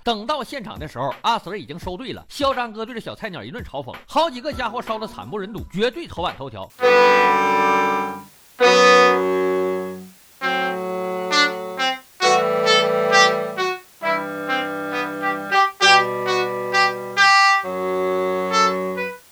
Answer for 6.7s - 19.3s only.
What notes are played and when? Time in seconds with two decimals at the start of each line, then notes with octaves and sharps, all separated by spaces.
6.81 F#2 D3 G3 B3
8.61 F#2 F#3 B3
10.41 A2 F#3 C4
11.32 D4
11.77 C4
12.21 A2 E3 G3 F#4
12.66 A4
13.11 G4
13.57 F#4
14.01 G2 E3 G3 E4
14.47 C4
14.92 B3
15.21 G4
15.51 G4
15.81 B2 G3 G4
16.27 F#4
16.72 G4
17.17 G4
17.62 F#2 F#3
18.52 A4
18.97 B4